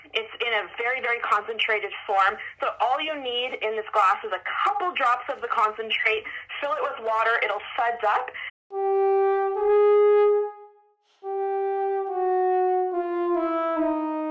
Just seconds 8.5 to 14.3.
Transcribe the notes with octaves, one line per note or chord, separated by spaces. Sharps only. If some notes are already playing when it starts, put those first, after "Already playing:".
G4
G#4
G4
F#4
F4
E4
D#4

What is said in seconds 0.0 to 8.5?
it's in a very, very concentrated form. So all you need in this glass is a couple drops of the concentrate, fill it with water, it'll suds up,